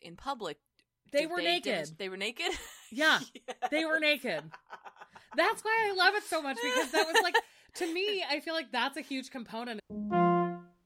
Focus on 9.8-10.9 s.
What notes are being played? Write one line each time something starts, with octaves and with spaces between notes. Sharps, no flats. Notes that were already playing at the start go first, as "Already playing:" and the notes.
G#3
F3 F4